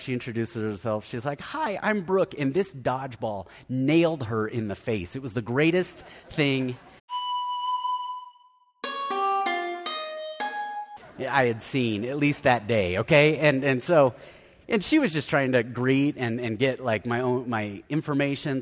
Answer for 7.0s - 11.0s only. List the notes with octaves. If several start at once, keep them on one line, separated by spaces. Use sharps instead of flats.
B5
C#5
G4
F4
D#5
G#5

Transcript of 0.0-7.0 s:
she introduces herself. She's like, Hi, I'm Brooke. And this dodgeball nailed her in the face. It was the greatest thing